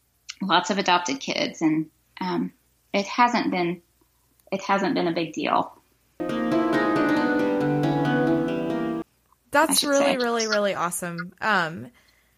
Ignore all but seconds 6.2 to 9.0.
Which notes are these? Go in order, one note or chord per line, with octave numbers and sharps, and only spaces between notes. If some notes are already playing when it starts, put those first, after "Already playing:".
Already playing: F3 C4 D#4
A#3
F3 E4
G#3 D#4
G#3 D4
D#4
B3 D4
G3
D3
E3 C#4
B3
E3
G3
A#3